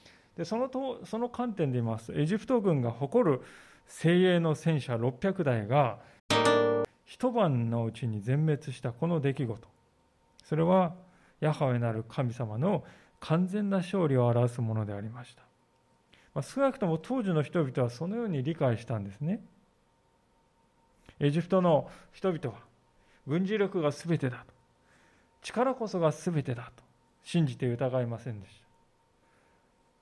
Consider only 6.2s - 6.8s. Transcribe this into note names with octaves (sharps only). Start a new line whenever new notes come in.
A2 G3 A#3 D#4
D4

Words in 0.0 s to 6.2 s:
で、そのと、その観点で言いますと、エジプト軍が誇る 精鋭の戦車600台が、